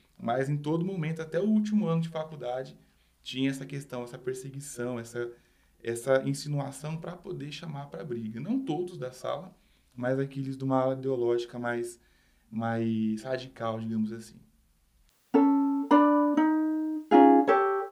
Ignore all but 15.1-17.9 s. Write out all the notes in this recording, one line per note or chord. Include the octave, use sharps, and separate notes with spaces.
C#4 A4
D4 D5 B5
D#4
C#4 D#4 F4 G#4
G4 A4 C#5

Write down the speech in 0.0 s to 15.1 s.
Mas em todo momento, até o último ano de faculdade, tinha essa questão, essa perseguição, essa, essa insinuação para poder chamar para briga. Não todos da sala, mas aqueles de uma ala ideológica mais mais radical, digamos assim.